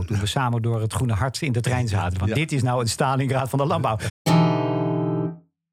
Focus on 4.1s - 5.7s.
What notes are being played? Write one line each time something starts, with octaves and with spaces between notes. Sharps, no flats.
B2 D3 E3 D#4 G4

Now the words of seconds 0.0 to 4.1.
Toen we samen door het Groene Hart in de trein zaten. Want dit is nou het Stalingraad van de landbouw.